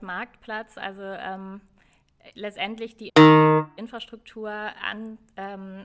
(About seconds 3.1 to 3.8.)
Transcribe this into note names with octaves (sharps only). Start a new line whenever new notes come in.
D#3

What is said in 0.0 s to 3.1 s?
Marktplatz, also ähm, letztendlich die